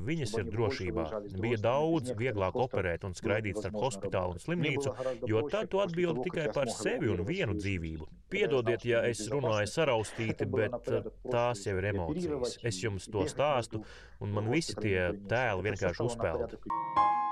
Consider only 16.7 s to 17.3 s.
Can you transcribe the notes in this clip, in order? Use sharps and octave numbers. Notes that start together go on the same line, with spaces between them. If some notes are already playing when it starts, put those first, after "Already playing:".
Already playing: A#5 C6 C#6
G#5 C6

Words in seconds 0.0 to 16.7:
viņas ir drošībā. Bija daudz vieglāk operēt un skraidīt starp hospitālu un slimnīcu, jo tad tu atbildi tikai par sevi un vienu dzīvību. Piedodiet, ja es runāju saraustīti, bet tās jau ir emocijas. Es jums to stāstu, un man visi tie tēli vienkārši uzspēlēt.